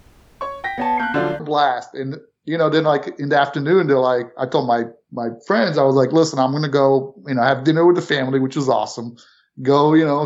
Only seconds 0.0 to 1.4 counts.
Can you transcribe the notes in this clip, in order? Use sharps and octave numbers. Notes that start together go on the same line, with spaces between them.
C#5 C#6
G5 A#6 B6
B3 C#5 A5
A#3 F#6 G6
D3 F3 F#3 F4 D5 F5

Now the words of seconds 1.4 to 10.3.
blast, and you know, then like in the afternoon, they're like, I told my my friends, I was like, listen, I'm gonna go, you know, have dinner with the family, which was awesome. Go, you know,